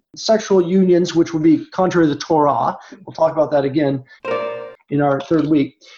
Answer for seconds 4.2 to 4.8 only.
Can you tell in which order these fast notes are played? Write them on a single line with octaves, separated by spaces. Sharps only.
C5 A#4 D5